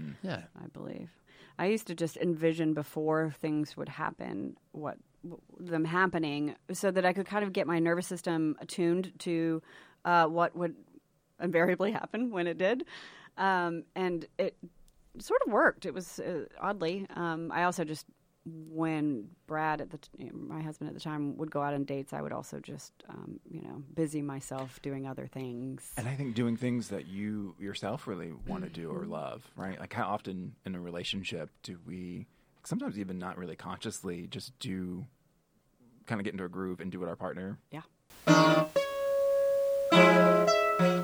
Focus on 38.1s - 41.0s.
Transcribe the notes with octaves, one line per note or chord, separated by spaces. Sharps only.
E2 D#3 D4
C#5
F3 G#3 E4
E5
F3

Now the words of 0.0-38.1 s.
Yeah. I believe. I used to just envision before things would happen what them happening so that I could kind of get my nervous system attuned to uh, what would invariably happen when it did. Um, and it sort of worked. It was uh, oddly. Um, I also just when Brad at the t- my husband at the time would go out on dates, I would also just um, you know busy myself doing other things. And I think doing things that you yourself really want to do or love, right? Like how often in a relationship do we sometimes even not really consciously just do kind of get into a groove and do what our partner Yeah.